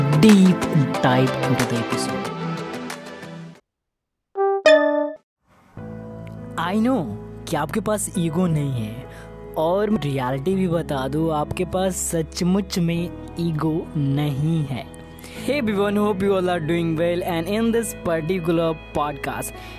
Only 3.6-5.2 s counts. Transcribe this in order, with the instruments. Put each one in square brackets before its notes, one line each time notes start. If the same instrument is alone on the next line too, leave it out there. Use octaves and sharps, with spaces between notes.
[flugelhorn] G4
[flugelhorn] D4 [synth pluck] D#5 A6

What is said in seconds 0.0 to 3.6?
deep dive into the episode.